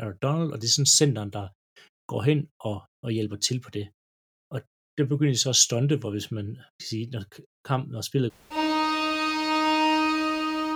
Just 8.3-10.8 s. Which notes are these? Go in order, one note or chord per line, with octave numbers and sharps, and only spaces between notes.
D#4 D#5